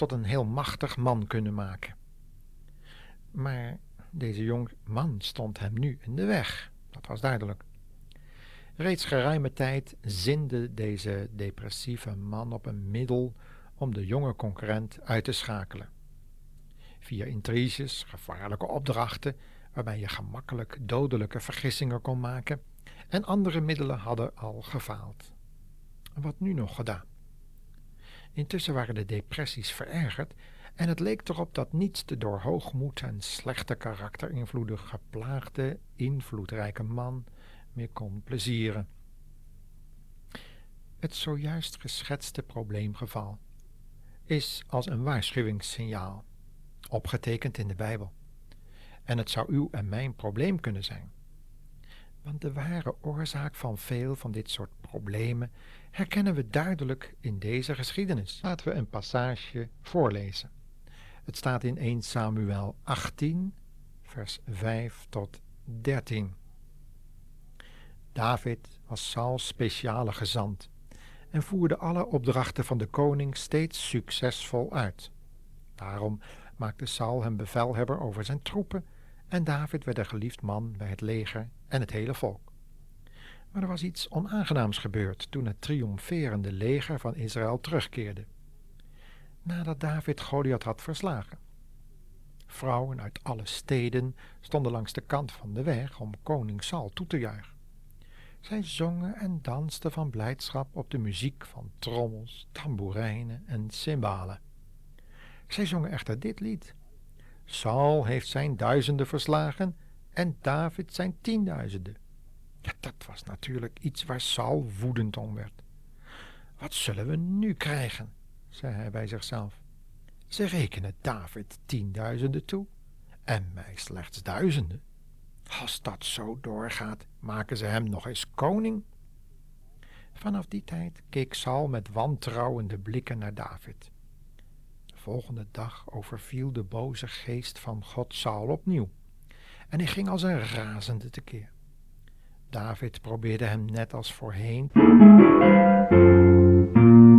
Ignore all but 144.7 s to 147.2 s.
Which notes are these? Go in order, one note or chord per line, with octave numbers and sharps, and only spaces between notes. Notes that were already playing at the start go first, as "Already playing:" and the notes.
A#3 D#4 E4 F#4 G#4 A4
G#3 G#4 E5
D4 E4 F#4 G#4 A#4 B4
G3 B4 C5 F5
F#2 F4 A4 C5
A#2 A#3 F4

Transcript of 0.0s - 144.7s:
tot een heel machtig man kunnen maken. Maar deze jong man stond hem nu in de weg, dat was duidelijk. Reeds geruime tijd zinde deze depressieve man op een middel om de jonge concurrent uit te schakelen. Via intriges, gevaarlijke opdrachten waarbij je gemakkelijk dodelijke vergissingen kon maken, en andere middelen hadden al gefaald. Wat nu nog gedaan? Intussen waren de depressies verergerd en het leek erop dat niets de door hoogmoed en slechte karakterinvloeden geplaagde, invloedrijke man meer kon plezieren. Het zojuist geschetste probleemgeval is als een waarschuwingssignaal, opgetekend in de Bijbel en het zou uw en mijn probleem kunnen zijn. Want de ware oorzaak van veel van dit soort problemen herkennen we duidelijk in deze geschiedenis. Laten we een passage voorlezen. Het staat in 1 Samuel 18, vers 5 tot 13. David was Sauls speciale gezant en voerde alle opdrachten van de koning steeds succesvol uit. Daarom maakte Saul hem bevelhebber over zijn troepen en David werd een geliefd man bij het leger en het hele volk. Maar er was iets onaangenaams gebeurd toen het triomferende leger van Israël terugkeerde. Nadat David Goliath had verslagen. Vrouwen uit alle steden stonden langs de kant van de weg om koning Saul toe te juichen. Zij zongen en dansten van blijdschap op de muziek van trommels, tamboerijnen en cymbalen. Zij zongen echter dit lied. Saul heeft zijn duizenden verslagen en David zijn tienduizenden. Ja, dat was natuurlijk iets waar Saul woedend om werd. Wat zullen we nu krijgen? zei hij bij zichzelf. Ze rekenen David tienduizenden toe en mij slechts duizenden. Als dat zo doorgaat, maken ze hem nog eens koning. Vanaf die tijd keek Saul met wantrouwende blikken naar David volgende dag overviel de boze geest van God Saul opnieuw. En hij ging als een razende tekeer. David probeerde hem net als voorheen